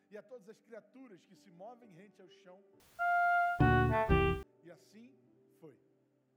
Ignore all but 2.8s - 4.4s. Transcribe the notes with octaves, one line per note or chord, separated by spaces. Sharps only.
F5
D2 A#2 D3 F#4
A3
F1 C2 E3 G4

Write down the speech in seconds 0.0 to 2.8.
e a todas as criaturas que se movem rente ao chão.